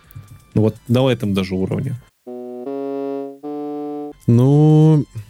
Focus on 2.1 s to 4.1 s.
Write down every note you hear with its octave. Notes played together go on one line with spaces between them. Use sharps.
B2
C#3
D3